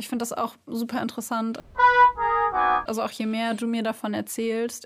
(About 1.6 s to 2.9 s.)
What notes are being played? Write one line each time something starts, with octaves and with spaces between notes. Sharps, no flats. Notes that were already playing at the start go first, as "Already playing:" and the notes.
B4
G#4 A#4
B3 C4 D#4 F#4 G#5 D6